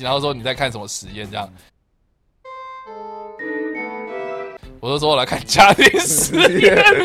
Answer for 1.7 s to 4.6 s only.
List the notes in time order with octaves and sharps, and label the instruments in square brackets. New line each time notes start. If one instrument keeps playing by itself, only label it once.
[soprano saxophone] C5
[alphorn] G#3 [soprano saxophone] A4
[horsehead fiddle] D4 D#4 [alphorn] A4 [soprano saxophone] B4 [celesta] A#6
[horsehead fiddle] A3 [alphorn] B3 [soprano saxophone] A4 [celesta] C#7
[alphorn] A#3 [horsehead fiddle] G4 E5 [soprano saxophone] B4